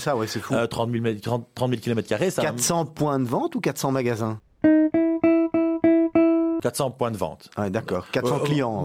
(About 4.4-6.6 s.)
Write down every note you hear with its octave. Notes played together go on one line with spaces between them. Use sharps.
D#4
E4
E4
E4
E4
E4